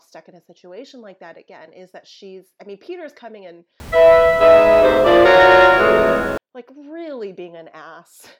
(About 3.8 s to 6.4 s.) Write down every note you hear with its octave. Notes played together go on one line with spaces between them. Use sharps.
B4 E5
G#3 D#4 B4 E5
D2 G#2 C3 C5
A#2 F3 D5
F4 F#4 A#4 C#5
F2 E3 F#3 G#3 A3